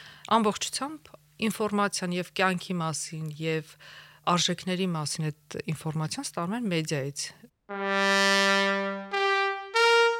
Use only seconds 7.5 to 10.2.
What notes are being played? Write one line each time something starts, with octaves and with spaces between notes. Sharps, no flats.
G3
G4
A#4